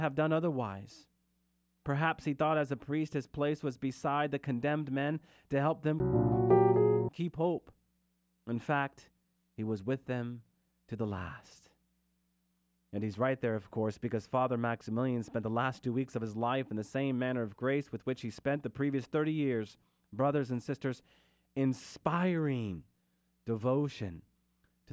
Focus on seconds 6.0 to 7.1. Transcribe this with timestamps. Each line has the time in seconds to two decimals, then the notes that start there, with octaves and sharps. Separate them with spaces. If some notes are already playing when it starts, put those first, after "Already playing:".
Already playing: C2 F#3
6.13 A#2 D4
6.32 F#4
6.50 F#3 G4
6.76 G#4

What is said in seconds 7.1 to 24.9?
keep hope. In fact, he was with them to the last. And he's right there, of course, because Father Maximilian spent the last two weeks of his life in the same manner of grace with which he spent the previous 30 years. Brothers and sisters, inspiring devotion to